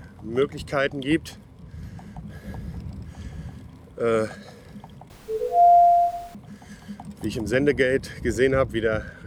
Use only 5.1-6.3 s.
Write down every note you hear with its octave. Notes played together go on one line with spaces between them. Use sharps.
A4
B4
F5